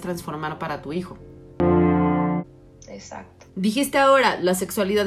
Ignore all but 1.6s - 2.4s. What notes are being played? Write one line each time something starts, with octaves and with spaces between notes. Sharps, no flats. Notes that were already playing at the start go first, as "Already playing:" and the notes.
Already playing: F2 D3 F3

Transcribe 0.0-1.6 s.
transformar para tu hijo.